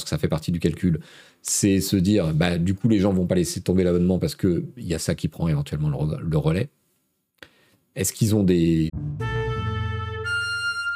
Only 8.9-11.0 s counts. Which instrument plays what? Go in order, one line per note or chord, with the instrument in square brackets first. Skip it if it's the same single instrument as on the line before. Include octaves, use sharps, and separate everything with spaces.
[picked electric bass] D#2 G#2 D3
[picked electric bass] A#1 B2 [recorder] A4
[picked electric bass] F2 A2
[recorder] F6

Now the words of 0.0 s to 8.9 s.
que ça fait partie du calcul, c'est se dire, bah, du coup, les gens vont pas laisser tomber l'abonnement parce qu'il y a ça qui prend éventuellement le relais? Est-ce qu'ils ont des,